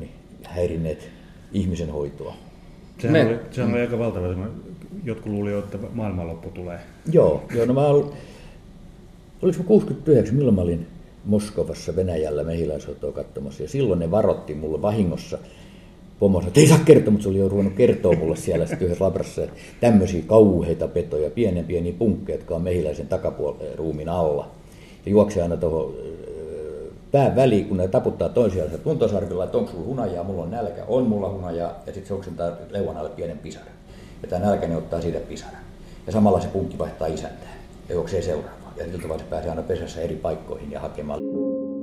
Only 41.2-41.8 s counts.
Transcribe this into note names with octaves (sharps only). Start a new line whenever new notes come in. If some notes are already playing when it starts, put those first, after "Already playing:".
Already playing: G#3 C#4 G#4 C5
G#3 C#4 G#4 C5